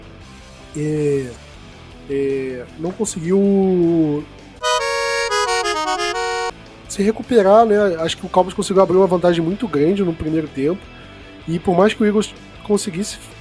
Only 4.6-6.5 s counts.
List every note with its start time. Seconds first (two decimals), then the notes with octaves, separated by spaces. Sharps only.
4.63 B4 D#5
4.80 A#4 C#5
5.30 G#4 B4
5.46 F#4 A#4
5.63 F4 G#4
5.74 D#4
5.86 D#4 F#4
5.96 F4 G#4
6.13 F#4 A#4